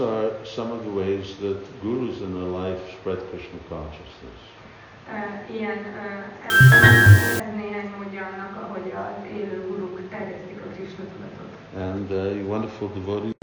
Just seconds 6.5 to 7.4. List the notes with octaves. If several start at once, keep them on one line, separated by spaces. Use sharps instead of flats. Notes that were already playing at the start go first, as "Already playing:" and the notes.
Already playing: E6 G6
C3
G#6
A#2 G6 A#6
G#2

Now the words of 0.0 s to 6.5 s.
are some of the ways that gurus in their life spread Krishna consciousness. Uh, ilyen, uh,